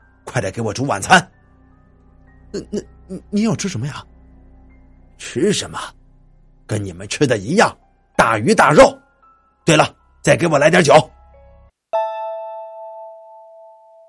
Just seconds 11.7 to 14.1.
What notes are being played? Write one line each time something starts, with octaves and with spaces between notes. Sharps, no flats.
E5 A5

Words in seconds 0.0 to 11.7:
快点给我煮晚餐。那那，你你要吃什么呀？吃什么？跟你们吃的一样，大鱼大肉。对了，再给我来点酒。